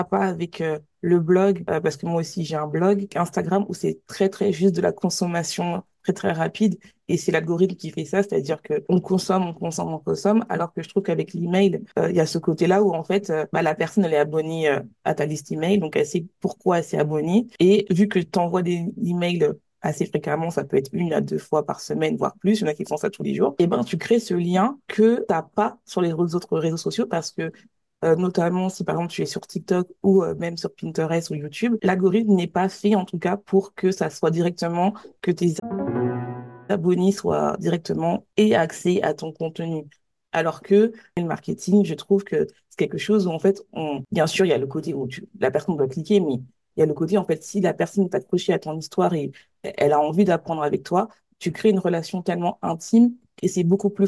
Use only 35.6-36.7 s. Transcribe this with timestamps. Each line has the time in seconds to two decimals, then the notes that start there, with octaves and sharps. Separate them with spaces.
35.62 A#3
35.71 G3
35.79 C#4
35.87 A#2
35.95 B2